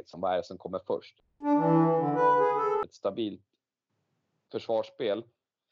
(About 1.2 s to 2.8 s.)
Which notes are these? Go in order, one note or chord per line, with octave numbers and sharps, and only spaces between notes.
D4
E3
D3
B4
G#4
A4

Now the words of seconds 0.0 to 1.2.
Liksom. Vad är det som kommer först?